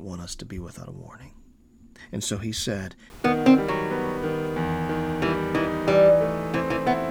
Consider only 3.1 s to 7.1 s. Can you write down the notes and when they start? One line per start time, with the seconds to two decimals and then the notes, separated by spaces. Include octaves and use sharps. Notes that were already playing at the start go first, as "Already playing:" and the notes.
3.24 D#3 B3
3.46 C4
3.58 G3
3.68 F#3
3.91 B3
4.24 D#3
4.56 E2
4.89 D#3
5.22 E3 G3
5.54 E3 D#4
5.87 E3 G3
6.21 A3
6.54 E3 C4
6.70 E3
6.86 B3 E4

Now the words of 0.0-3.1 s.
want us to be without a warning. And so he said,